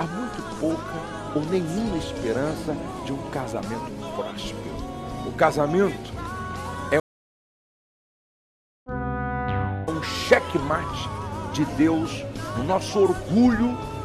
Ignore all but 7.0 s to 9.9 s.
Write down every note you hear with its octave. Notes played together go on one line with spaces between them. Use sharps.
C#2 C3 B3
G2